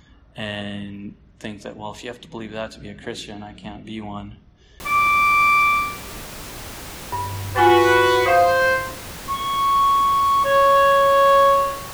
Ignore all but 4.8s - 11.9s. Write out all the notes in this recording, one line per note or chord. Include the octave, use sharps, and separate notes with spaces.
D6
G2
F4 F#4 B4 G#5 A6
C5 F5 D#6
C#6
C#5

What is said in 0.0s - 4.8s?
and think that, well, if you have to believe that to be a Christian, I can't be one.